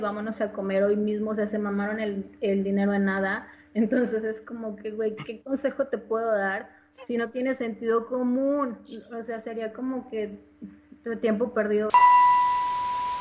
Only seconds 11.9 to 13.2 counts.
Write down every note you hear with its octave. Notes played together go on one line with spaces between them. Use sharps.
B5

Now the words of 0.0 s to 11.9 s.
vámonos a comer hoy mismo, o sea, se mamaron el, el dinero en nada. Entonces es como que, güey, ¿qué consejo te puedo dar si no tiene sentido común? O sea, sería como que tiempo perdido